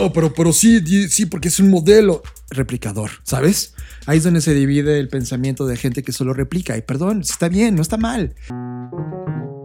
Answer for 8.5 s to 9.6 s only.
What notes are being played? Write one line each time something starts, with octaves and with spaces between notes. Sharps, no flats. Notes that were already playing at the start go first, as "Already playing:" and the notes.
Already playing: B2
F3
D#3
F#3
D#3
B2
C#3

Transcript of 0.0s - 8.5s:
No, pero, pero sí, sí, porque es un modelo replicador, ¿sabes? Ahí es donde se divide el pensamiento de gente que solo replica. Y perdón, está bien, no está mal.